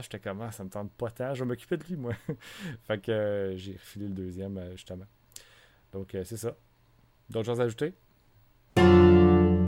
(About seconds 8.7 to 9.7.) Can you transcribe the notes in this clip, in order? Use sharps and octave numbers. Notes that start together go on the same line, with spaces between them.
F2 D3 F3 F#3 F4 F#4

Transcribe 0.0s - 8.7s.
J'étais comme, ah, ça me tente pas tant, je vais m'occuper de lui, moi. fait que euh, j'ai refilé le deuxième, euh, justement. Donc, c'est ça. D'autres choses à ajouter?